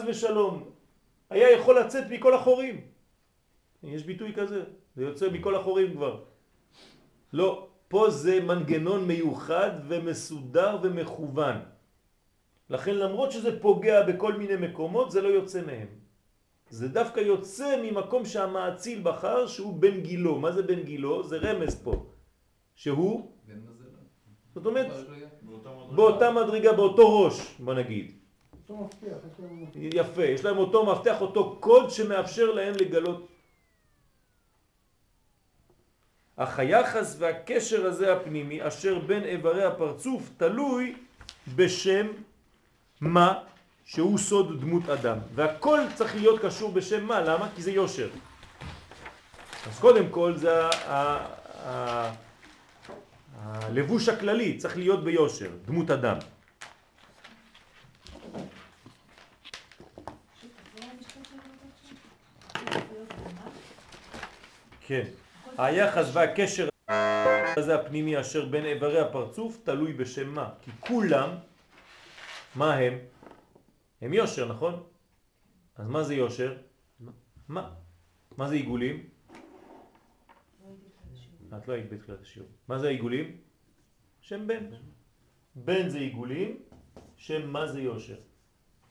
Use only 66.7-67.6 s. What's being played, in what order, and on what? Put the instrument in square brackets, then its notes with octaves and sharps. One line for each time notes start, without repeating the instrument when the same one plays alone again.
[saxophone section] G#2 E5
[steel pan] C5
[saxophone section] E3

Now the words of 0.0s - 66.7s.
ושלום היה יכול לצאת מכל החורים. יש ביטוי כזה, זה יוצא מכל החורים כבר. לא, פה זה מנגנון מיוחד ומסודר ומכוון. לכן למרות שזה פוגע בכל מיני מקומות, זה לא יוצא מהם. זה דווקא יוצא ממקום שהמעציל בחר שהוא בן גילו. מה זה בן גילו? זה רמז פה. שהוא? זאת אומרת, באותה מדרגה. באותו ראש, בוא נגיד. יפה, יש להם אותו מפתח, אותו קוד שמאפשר להם לגלות. אך היחס והקשר הזה הפנימי אשר בין איברי הפרצוף תלוי בשם מה שהוא סוד דמות אדם. והכל צריך להיות קשור בשם מה, למה? כי זה יושר. אז קודם כל זה ה- ה- ה- הלבוש הכללי, צריך להיות ביושר, דמות אדם. כן. היחס והקשר